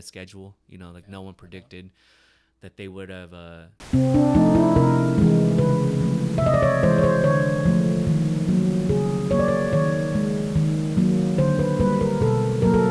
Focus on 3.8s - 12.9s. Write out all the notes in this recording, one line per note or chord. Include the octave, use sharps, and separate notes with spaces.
C3 C4
D4
F3 A3 D#4
E4
C3 A#4
E3 G#3
C#3 B4
F3 A3
E5
C3 D#5
D5
C#5
E3 G#3 C5
C#5
C5
D3 C#5
F3 A3
D#3
F#3 A#3
C#3 G#4
F#3 A#3 C#5
D5
C#5
D#3 C#5
G#3
D#3
F#3 A#3
D3 C5
B4
G3 A#3 B4
A#4
B2 A4
F#3 A#3 A#4
A4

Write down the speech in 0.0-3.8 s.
of schedule you know like no one predicted that they would have uh